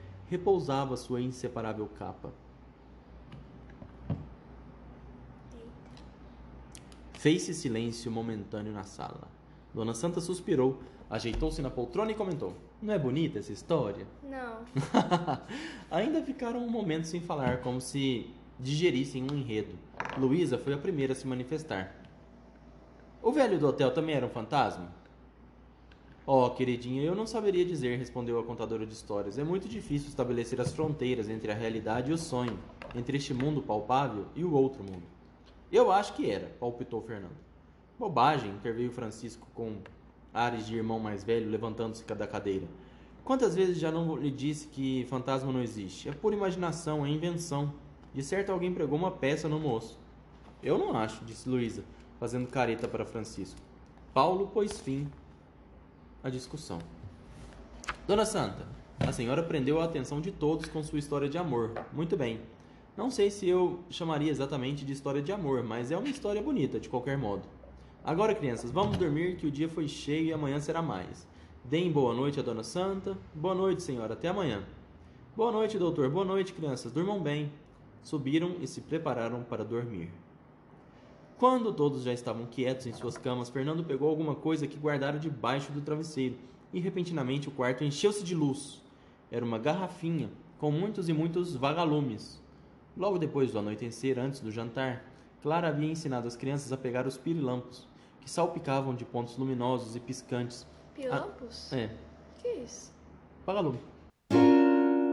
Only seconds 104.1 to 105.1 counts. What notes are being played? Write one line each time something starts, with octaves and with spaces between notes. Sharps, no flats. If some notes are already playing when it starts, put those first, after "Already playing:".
C#4 D4 F4 F#4 A#4